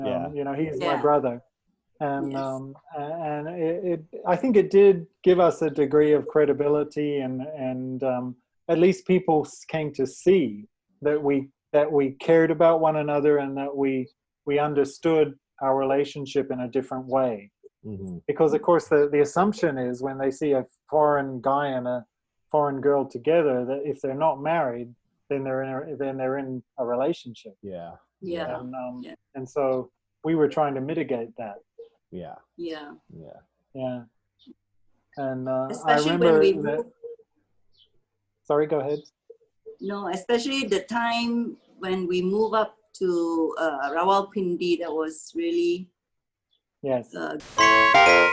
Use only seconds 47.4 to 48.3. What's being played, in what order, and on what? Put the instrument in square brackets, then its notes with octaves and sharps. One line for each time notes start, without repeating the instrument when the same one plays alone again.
[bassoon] A2 [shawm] C#5 [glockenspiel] C6 B6 C#7
[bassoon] G4 [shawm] A#4 [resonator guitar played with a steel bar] F5
[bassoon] F2 [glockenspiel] B6 D#7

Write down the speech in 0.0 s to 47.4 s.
um, Yeah. you know he's my brother and Yes. um, and it, it i think it did give us a degree of credibility and and um, at least people came to see that we that we cared about one another and that we we understood our relationship in a different way. Hmm because of course the, the assumption is when they see a foreign guy and a foreign girl together that if they're not married then they're in a, then they're in a relationship. Yeah, yeah, and um, Yeah. and so we were trying to mitigate that yeah, yeah. yeah. yeah and uh, I Especially remember when we that, move, sorry go ahead no, especially the time when we move up to uh, Rawalpindi, that was really yes uh,